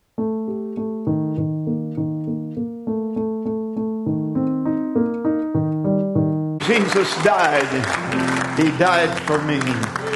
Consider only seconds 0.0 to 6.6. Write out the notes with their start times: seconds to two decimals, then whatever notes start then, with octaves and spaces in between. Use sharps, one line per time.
0.18 A3
0.48 G4
0.77 A3
1.07 D#3
1.38 D#3
1.67 A#3
1.97 D#3
2.27 A#3
2.57 A#3
2.87 A3
3.16 A3
3.45 A3
3.76 A3
4.06 D#3
4.35 C4
4.65 D#4
4.95 A#3
5.25 D#4
5.54 D#3
5.84 G3
6.15 D#3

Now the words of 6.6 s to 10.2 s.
Jesus died, He died for me.